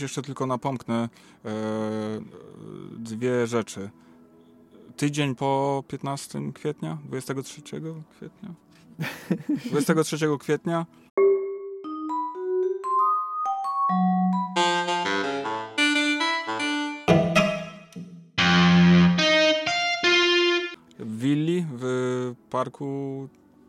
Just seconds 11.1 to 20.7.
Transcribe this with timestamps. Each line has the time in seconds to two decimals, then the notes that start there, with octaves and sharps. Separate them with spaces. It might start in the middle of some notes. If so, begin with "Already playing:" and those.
11.17 G4
11.84 D#4
12.09 B5
12.35 F#4
12.63 G4
12.84 C6
12.99 D#6
13.46 G5
13.64 C#6
13.89 F#3
14.33 B5
14.56 F3
14.87 F3
15.05 G2
15.23 C#3
15.44 A2
15.77 D4
15.95 D4
16.20 E4
16.47 A2
16.59 D4
17.08 G#2 D#3 E3
17.36 D#5 E5 G#5 A#5 C6 D6
18.38 F2
19.19 D#4
19.67 F5
20.04 F4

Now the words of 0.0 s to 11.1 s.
Jeszcze tylko napomknę e, dwie rzeczy. Tydzień po 15 kwietnia, 23 kwietnia. 23 kwietnia